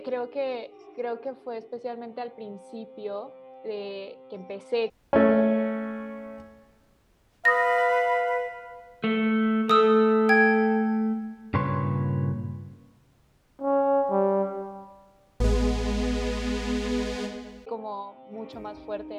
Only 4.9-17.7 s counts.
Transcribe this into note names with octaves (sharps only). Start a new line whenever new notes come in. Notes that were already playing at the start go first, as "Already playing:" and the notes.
A3 C#4
B4 F5 B5 D#6 A#6
A3
A3 A4 D#6 E6
G5 G#6
G2 A#2 C#3 B4 C#5 C6
C#4
G3
A1 G#3 B3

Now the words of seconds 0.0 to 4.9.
creo que, creo que fue especialmente al principio que empecé